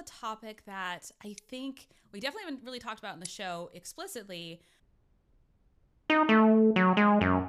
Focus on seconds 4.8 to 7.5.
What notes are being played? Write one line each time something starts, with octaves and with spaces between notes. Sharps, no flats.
D#4
A3
F#3
G#3
F#2